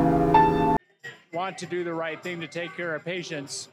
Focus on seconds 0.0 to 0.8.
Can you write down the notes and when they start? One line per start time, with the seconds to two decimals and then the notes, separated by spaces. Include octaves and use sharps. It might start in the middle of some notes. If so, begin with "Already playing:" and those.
Already playing: D#2 C#3 E3
0.34 A5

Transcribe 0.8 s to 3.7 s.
want to do the right thing to take care of patients.